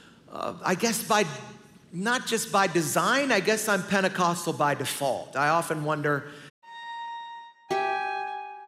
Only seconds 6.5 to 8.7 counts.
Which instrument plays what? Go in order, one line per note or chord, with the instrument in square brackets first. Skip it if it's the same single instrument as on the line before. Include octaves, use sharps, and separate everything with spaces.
[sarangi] A#5
[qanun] G4 E5 [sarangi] G#5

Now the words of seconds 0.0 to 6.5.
uh, I guess, by not just by design, I guess I'm Pentecostal by default. I often wonder